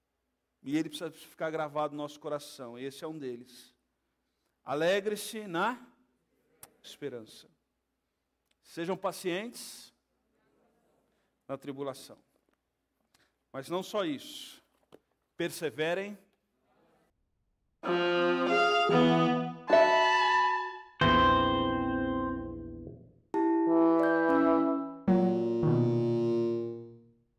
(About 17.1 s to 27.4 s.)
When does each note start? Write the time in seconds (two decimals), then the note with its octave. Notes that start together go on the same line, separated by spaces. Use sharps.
17.85 F3
18.16 C4
18.50 G#4 F5
18.91 E3 B3
19.70 F#4 E5 A5 B5
21.01 A#1 E2 E3 C4 C5
23.34 E4 G4 A5
23.69 E3
24.00 D5 G6
24.29 C#4 E6
25.08 A#2 F#3
25.63 B2 D#3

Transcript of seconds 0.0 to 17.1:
e ele precisa ficar gravado no nosso coração. Esse é um deles. Alegre-se na esperança. Sejam pacientes na tribulação. Mas não só isso. Perseverem.